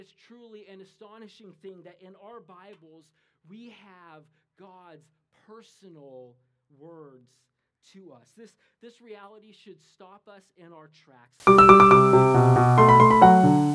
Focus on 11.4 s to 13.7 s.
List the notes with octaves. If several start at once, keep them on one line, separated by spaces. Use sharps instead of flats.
G3 D6
E6
G3 D6
D6
C3 D6
C3
B2
B2
A3 C6
B5
A3 C6
B5
F#3 F#5
D3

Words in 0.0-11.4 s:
it's truly an astonishing thing that in our Bibles, we have God's personal words to us. This, this reality should stop us in our tracks.